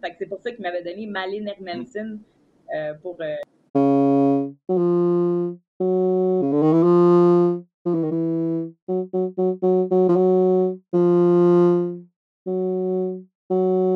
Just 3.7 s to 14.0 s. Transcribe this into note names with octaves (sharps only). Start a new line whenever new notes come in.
C#3
F#3
F3
F#3
C#3
D3
D#3
E3
F3
F3
E3
D#3
E3
F#3
F#3
F#3
F#3
F#3
F3
F#3
F3
F#3
F#3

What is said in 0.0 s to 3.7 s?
Fait que c'est pour ça qu'il m'avait donné Malin Hermanson euh, pour euh,